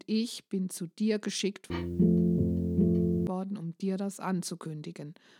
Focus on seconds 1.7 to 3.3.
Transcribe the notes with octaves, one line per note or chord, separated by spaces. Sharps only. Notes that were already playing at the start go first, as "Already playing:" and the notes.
Already playing: F2
F3 A3
F2
F3 A3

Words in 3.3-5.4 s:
worden, um dir das anzukündigen.